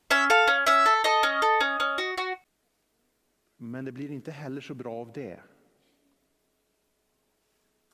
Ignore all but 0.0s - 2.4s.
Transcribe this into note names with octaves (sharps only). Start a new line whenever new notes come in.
C#4 E5
A4 F5
C#4
C#4 E5
A4
A4 D#5
C#4
A4
C#4
C#4
F#4
F#4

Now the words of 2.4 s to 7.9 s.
Men det blir inte heller så bra av det.